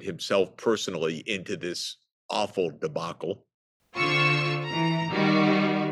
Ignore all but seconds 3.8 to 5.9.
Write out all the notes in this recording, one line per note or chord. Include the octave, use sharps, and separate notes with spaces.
D3 C4 F4 C#6 E6
E3 A#5
D#3 G3 F#4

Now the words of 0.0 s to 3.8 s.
himself personally into this awful debacle.